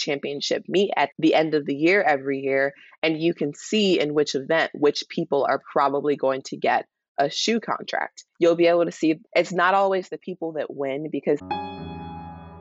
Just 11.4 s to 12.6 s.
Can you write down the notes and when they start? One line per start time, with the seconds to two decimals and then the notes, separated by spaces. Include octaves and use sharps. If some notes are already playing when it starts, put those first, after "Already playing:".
Already playing: F#2
11.50 G3 G#5
11.77 E2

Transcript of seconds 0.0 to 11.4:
championship meet at the end of the year every year, and you can see in which event which people are probably going to get a shoe contract. You'll be able to see it's not always the people that win because